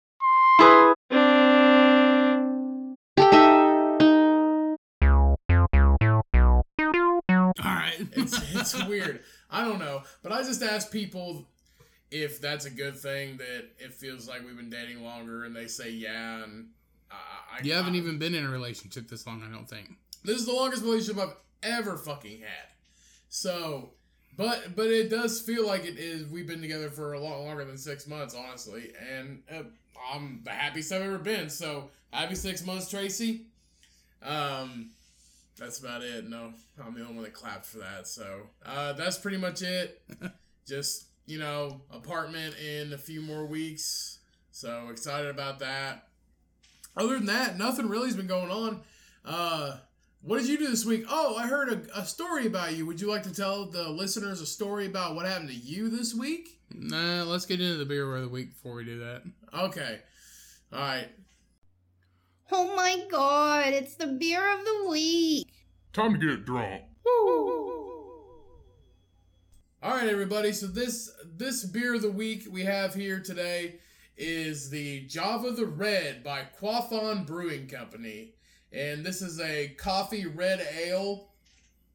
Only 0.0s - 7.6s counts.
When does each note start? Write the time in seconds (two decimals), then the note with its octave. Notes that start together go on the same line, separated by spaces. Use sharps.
0.23 C6
0.59 E4 G#4 B4
1.11 C4 D4
3.17 G4 A4 G5
3.32 D#4 A4 D#5 E5
4.00 D#4
5.02 C#2
5.49 F2
5.73 C#2
6.01 A2
6.34 B1
6.79 D#4
6.94 F4
7.29 F#3